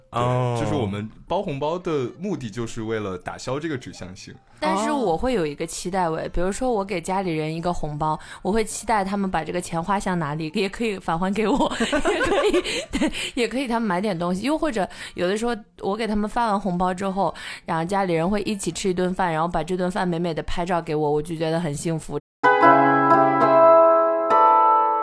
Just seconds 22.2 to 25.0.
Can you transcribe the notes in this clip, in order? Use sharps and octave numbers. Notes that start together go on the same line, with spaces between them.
G#4 B4 G5 G#5
C#3 E4 C5
E4 G4
G#4 C5 E5 C6
A4 B4 D5 B5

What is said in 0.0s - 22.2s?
哦，就是我们包红包的目的就是为了打消这个指向性。但是我会有一个期待位，比如说我给家里人一个红包，我会期待他们把这个钱花向哪里，也可以返还给我， 也可以，对，也可以他们买点东西，又或者有的时候我给他们发完红包之后，然后家里人会一起吃一顿饭，然后把这顿饭美美的拍照给我，我就觉得很幸福。